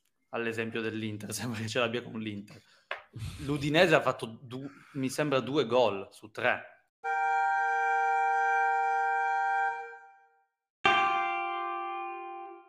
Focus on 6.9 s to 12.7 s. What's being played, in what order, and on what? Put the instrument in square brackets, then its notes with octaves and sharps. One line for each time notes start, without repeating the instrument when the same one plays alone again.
[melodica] A#4 G5
[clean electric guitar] F4 G4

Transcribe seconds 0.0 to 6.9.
all'esempio dell'Inter, sembra che ce l'abbia con l'Inter. L'Udinese ha fatto, du- mi sembra, due gol su tre